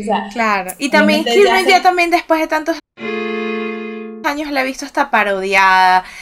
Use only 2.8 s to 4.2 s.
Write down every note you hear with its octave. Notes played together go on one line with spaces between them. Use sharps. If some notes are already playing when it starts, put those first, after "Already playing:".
A3 F4 G#4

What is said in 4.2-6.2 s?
años la he visto hasta parodiada,